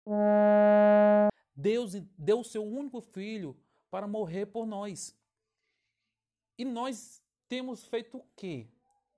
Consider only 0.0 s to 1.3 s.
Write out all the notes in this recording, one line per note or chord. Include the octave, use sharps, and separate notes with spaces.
G#3